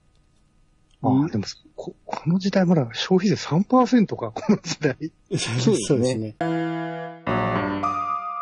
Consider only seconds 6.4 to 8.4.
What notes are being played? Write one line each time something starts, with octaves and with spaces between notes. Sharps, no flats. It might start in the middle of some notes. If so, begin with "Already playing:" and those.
E3 F5
A#1 F#3
G2
F5 D6 D#6